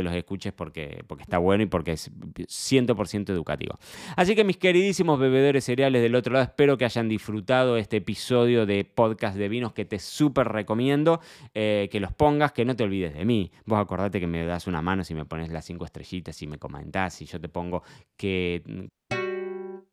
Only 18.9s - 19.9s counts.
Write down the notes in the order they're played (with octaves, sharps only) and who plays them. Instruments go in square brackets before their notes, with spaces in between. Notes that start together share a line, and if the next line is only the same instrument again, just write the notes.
[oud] G3 F#4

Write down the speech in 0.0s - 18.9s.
los escuches porque, porque está bueno y porque es 100% educativo. Así que mis queridísimos bebedores cereales del otro lado, espero que hayan disfrutado este episodio de podcast de vinos que te súper recomiendo eh, que los pongas, que no te olvides de mí. Vos acordate que me das una mano si me pones las cinco estrellitas y me comentás, y yo te pongo qué,